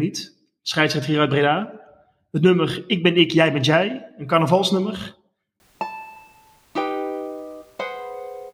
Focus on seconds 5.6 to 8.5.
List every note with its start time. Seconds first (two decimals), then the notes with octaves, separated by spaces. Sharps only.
5.81 A5
6.75 D#4 G4 B4 G5
7.79 G#4 B4 C5 F#5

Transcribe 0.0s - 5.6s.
niet? Scheidsrechter hier uit Breda. Het nummer Ik ben ik, jij bent jij. Een carnavalsnummer.